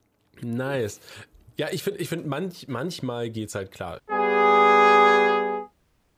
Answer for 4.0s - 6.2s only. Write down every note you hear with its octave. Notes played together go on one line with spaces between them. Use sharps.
G3 B3 G#4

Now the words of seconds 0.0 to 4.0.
Nice. Ja, ich finde, ich find, manch, manchmal geht's halt klar.